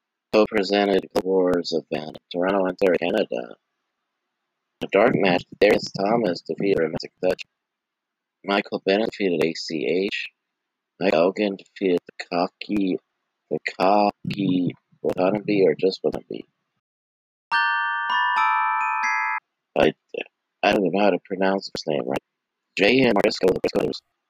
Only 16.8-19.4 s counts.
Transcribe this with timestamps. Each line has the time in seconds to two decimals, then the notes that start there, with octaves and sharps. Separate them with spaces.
17.52 A#5 D6 F#6 G6 A6 G7
18.10 B5 C#6 A6
18.37 A5 B5 D#6 E6 D7
18.81 D#7
19.03 G#6 B6 C7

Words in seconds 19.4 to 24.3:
I, I don't even know how to pronounce his name right. Jay and Marisco, the Briscoes,